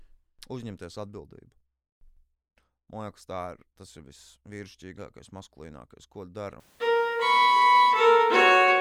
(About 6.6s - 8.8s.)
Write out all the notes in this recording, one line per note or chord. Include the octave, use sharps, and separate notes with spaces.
A#4
B5 C#6
A4 A#4
F#4 C#5